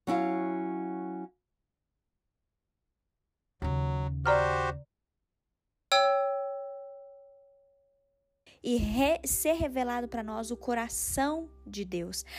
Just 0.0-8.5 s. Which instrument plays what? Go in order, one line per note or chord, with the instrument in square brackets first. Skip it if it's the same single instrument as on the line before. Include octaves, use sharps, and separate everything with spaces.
[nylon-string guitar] F#3 C#4 E4 F5
[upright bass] D#2 C#3 [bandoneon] F#3
[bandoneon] F#4 G4 C5 [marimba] D5 A#5 F6
[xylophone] C#5 G5 E6